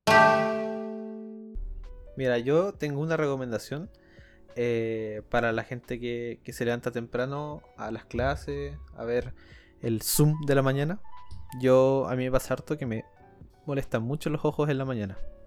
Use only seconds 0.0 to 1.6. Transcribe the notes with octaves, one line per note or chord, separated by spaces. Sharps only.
A3 G4